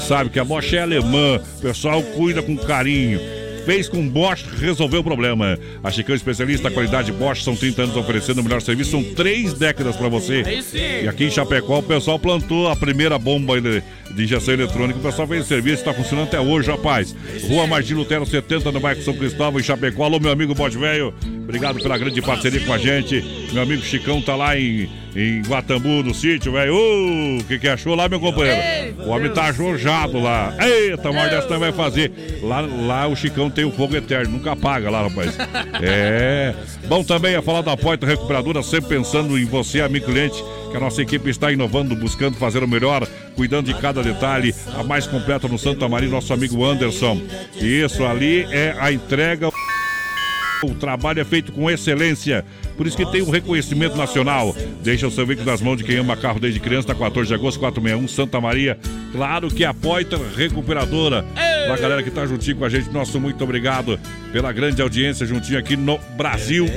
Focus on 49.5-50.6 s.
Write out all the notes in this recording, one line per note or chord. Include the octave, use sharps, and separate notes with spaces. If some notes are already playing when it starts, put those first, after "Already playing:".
C#6 C#7 D7
C#6 G6 A6 C#7
A6
G#6 C7 F#7 G7
E6 F6 B6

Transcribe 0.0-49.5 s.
sabe que a Bosch é alemã, o pessoal cuida com carinho. Fez com Bosch, resolveu o problema. A Chicão é especialista, qualidade Bosch, são 30 anos oferecendo o melhor serviço, são três décadas para você. Sim. E aqui em Chapecó, o pessoal plantou a primeira bomba de, injeção eletrônica. O pessoal fez o serviço, está funcionando até hoje, rapaz. Rua Martim Lutero, 70, no bairro São Cristóvão, em Chapecó. Alô, meu amigo Bode Velho. Obrigado pela grande parceria com a gente. Meu amigo Chicão tá lá em, em Guatambu, no sítio, velho. O que, que achou lá, meu companheiro? O homem tá ajojado lá. Eita, mas dessa também vai fazer. Lá, lá o Chicão tem o fogo eterno, nunca apaga lá, rapaz. É. Bom também é falar da Porta Recuperadora, sempre pensando em você, amigo cliente, que a nossa equipe está inovando, buscando fazer o melhor, cuidando de cada detalhe. A mais completa no Santa Maria, nosso amigo Anderson. Isso ali é a entrega,